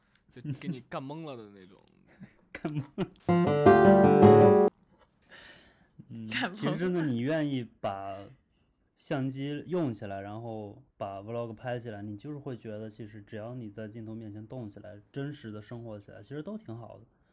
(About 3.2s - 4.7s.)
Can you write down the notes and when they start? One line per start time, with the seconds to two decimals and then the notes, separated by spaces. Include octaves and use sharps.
3.29 F3
3.47 D3
3.65 D2 F4 G4
3.85 G3
4.04 D3
4.22 A2 F#4 G#4
4.41 G3